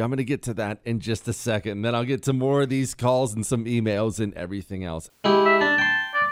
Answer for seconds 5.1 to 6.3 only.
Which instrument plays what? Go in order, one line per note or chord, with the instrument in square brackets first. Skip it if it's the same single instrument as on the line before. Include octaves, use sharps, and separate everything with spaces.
[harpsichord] G#3 E4 G4
[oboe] E5
[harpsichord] D4 [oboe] A5
[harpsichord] G5 C6
[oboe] D5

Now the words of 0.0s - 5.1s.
I'm going to get to that in just a second. Then I'll get to more of these calls and some emails and everything else.